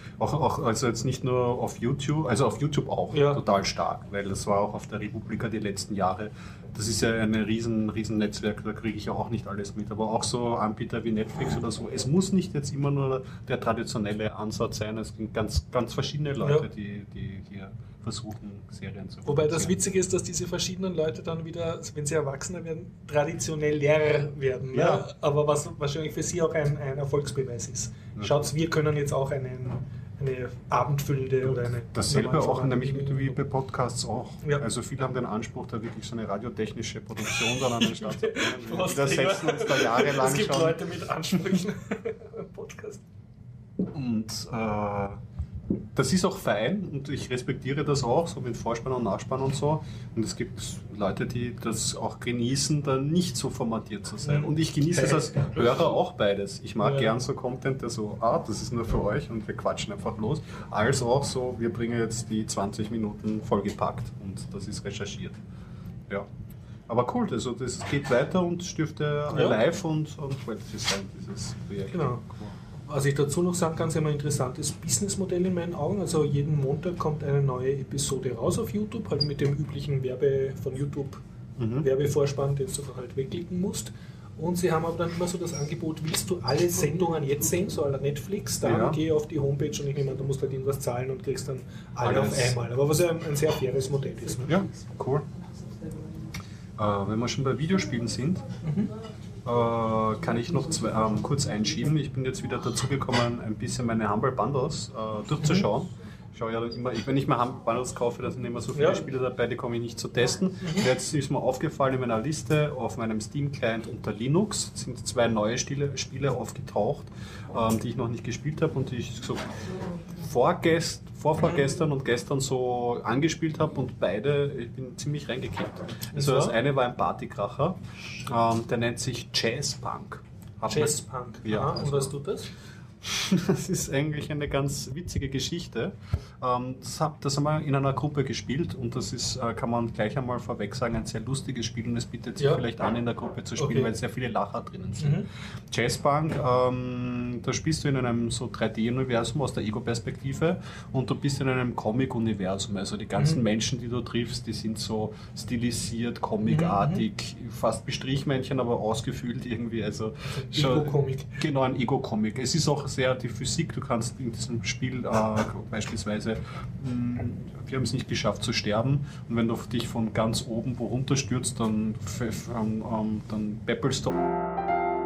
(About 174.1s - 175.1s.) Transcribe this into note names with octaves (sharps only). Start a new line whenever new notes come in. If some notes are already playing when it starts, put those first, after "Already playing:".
Already playing: C2 C3 F3
F5
G5
F5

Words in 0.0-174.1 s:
Auch, auch also jetzt nicht nur auf YouTube, also auf YouTube auch Ja. total stark, weil das war auch auf der Republika die letzten Jahre. Das ist ja ein riesen, riesen Netzwerk, da kriege ich ja auch nicht alles mit. Aber auch so Anbieter wie Netflix oder so. Es muss nicht jetzt immer nur der traditionelle Ansatz sein. Es gibt ganz, ganz verschiedene Leute, Ja. die, die hier versuchen, Serien zu Wobei das. Witzige ist, dass diese verschiedenen Leute dann wieder, wenn sie erwachsener werden, traditioneller werden. Ja. Ja. Aber was wahrscheinlich für sie auch ein, ein Erfolgsbeweis ist. Schaut, wir können jetzt auch einen, eine abendfüllende oder eine. Dasselbe auch nämlich Format- wie bei Podcasts auch. Ja. Also viele haben den Anspruch, da wirklich so eine radiotechnische Produktion dann an den Start zu bringen. Wir setzen uns da jahrelang Es gibt schon. Leute mit Ansprüchen Podcast. Und äh, das ist auch fein und ich respektiere das auch, so mit Vorspann und Nachspann und so. Und es gibt Leute, die das auch genießen, dann nicht so formatiert zu sein. Mhm. Und ich genieße es als Hörer auch beides. Ich mag Ja. gern so Content, der so, ah, das ist nur für euch und wir quatschen einfach los. Als auch so, wir bringen jetzt die 20 Minuten vollgepackt und das ist recherchiert. Ja. Aber cool, also das geht weiter und es dürfte Ja. live und, und relativ sein, dieses Projekt. Genau. Was ich dazu noch sagen kann, ist immer ein interessantes Businessmodell in meinen Augen. Also jeden Montag kommt eine neue Episode raus auf YouTube, halt mit dem üblichen Werbe von YouTube Mhm. Werbevorspann, den du dann halt wegklicken musst. Und sie haben aber dann immer so das Angebot, willst du alle Sendungen jetzt sehen, so aller Netflix, dann Ja. geh auf die Homepage und ich nehme an, du musst halt irgendwas zahlen und kriegst dann alle Alles. auf einmal. Aber was ja ein, ein sehr faires Modell ist. Ne? Ja, cool. Äh, wenn wir schon bei Videospielen sind, äh, kann ich noch zwei, ähm, kurz einschieben. Ich bin jetzt wieder dazu gekommen, ein bisschen meine Humble Bundles äh, durchzuschauen. Ich schaue ja dann immer, ich, wenn ich mir Bundles kaufe, da sind immer so viele Ja. Spiele dabei, die komme ich nicht zu testen. Jetzt ist mir aufgefallen in meiner Liste auf meinem Steam-Client unter Linux sind zwei neue Spiele, Spiele aufgetaucht, ähm, die ich noch nicht gespielt habe und die ich so vorgest, vorvorgestern und gestern so angespielt habe und beide, ich bin ziemlich reingekippt. Also Und das eine war ein Partykracher, ähm, der nennt sich Jazzpunk. Jazzpunk. Ja, also- und was tut das? Das ist eigentlich eine ganz witzige Geschichte. Ähm, Das, hab, das haben wir in einer Gruppe gespielt und das ist, äh, kann man gleich einmal vorweg sagen, ein sehr lustiges Spiel und es bietet sich Ja. vielleicht an, in der Gruppe zu spielen, Okay. weil sehr viele Lacher drinnen sind. Mhm. Jazzpunk, ähm, da spielst du in einem so 3D-Universum aus der Ego-Perspektive und du bist in einem Comic-Universum. Also die ganzen Mhm. Menschen, die du triffst, die sind so stilisiert, comicartig, Mhm. fast wie Strichmännchen, aber ausgefüllt irgendwie. Also Ego-Comic. Genau, ein Ego-Comic. Es ist auch sehr die Physik. Du kannst in diesem Spiel äh, beispielsweise, mh, wir haben es nicht geschafft zu sterben. Und wenn du dich von ganz oben wo runterstürzt, dann, ähm, ähm, dann peppelst du